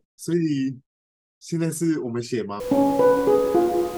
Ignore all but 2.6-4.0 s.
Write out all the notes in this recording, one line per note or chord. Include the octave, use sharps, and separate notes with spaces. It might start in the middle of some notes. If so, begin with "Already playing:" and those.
Already playing: B4
C#4
B4
G#4
F4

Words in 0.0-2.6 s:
所以。现在是我们写吗？